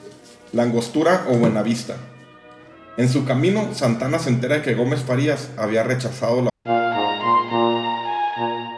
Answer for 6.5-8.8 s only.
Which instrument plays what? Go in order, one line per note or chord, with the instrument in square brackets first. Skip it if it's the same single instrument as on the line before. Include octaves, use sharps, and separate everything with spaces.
[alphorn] A#2 [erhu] F5
[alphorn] G#2 [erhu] A#5
[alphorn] A#2 [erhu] C6
[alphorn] A#2 [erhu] A#5
[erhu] G#5
[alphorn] A#2 [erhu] A#5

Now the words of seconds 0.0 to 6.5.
Langostura o Buenavista. En su camino, Santana se entera de que Gómez Farías había rechazado la